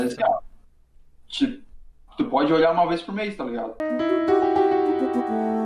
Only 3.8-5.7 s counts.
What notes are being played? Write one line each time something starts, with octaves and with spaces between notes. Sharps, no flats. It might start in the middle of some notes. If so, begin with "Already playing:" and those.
Already playing: D#4
B3
E4
F#4
F#4 G4
G4
F#4 G4
F#4
D#4
C4
B3
A3